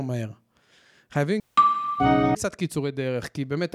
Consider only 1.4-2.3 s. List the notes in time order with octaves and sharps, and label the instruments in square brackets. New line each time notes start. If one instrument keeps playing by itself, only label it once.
[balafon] D6
[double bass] B1 D#4 [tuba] C#3 [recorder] F#5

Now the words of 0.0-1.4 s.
מהר. חייבים